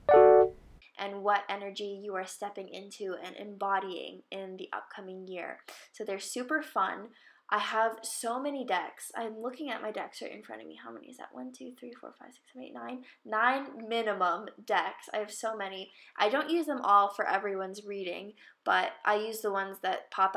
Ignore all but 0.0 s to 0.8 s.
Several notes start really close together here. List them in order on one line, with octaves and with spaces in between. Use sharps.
D5 F#5 A4 F#4